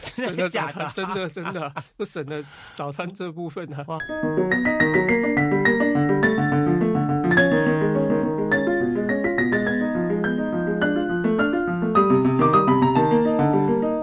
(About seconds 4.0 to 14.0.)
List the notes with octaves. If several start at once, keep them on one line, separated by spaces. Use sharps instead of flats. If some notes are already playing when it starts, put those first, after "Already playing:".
Already playing: G#6
D#4
D#3
F#3
B3 A#6
D#4 B6
D#3 A#6
F#3 B6
A#3 C7
D4
D3 B6
G3
A#3 A#6
D4
D3
G3
A3 A6
D3
D3
F3
A3
D3
D3
F3
A6
C#4 G#6
D#3
D#3
G#3
C#4
D#3
D#3
G#3
C#4 A6
F4
B2
G#3
C#4 A#6
F4 B6
B2 A#6
G#3 A6
B3 G#6
D#4
F3
G#3
B3 G6
D#4
F3
G#3
D4 F#6
F4
F3
A3
D4 F6
F4
F3
A3
G3 D#6
C3
C3
D#3 D6
G3 D#6
C3 B5
C3 A#5
D#3 A5
A#3
D#4
D3
G3
A#3
D#4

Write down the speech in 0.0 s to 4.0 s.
省了早餐，真的真的，就省了早餐这部分呢，